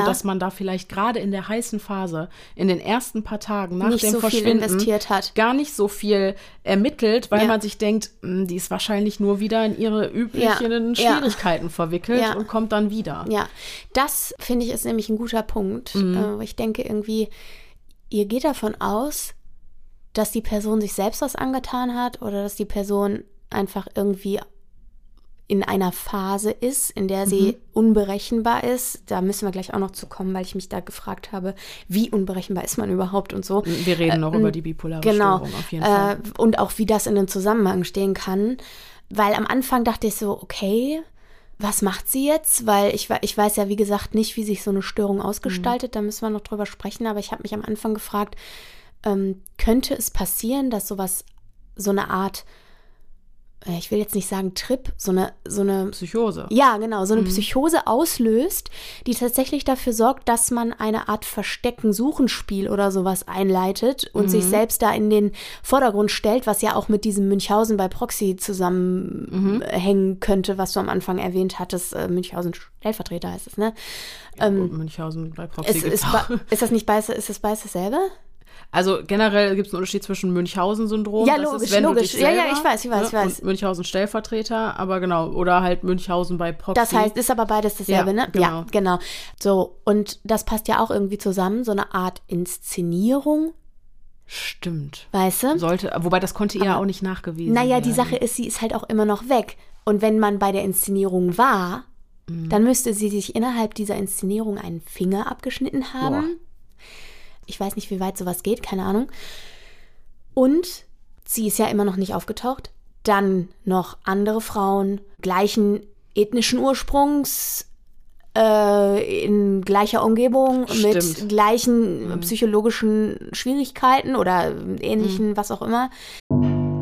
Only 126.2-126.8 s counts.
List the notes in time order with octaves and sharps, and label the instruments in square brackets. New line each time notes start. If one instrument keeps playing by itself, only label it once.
[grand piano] G1